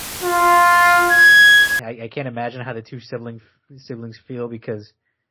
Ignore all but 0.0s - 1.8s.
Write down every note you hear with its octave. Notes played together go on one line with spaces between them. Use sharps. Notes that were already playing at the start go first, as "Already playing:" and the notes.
F4
G#6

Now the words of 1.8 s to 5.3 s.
I, I can't imagine how the two sibling, siblings feel because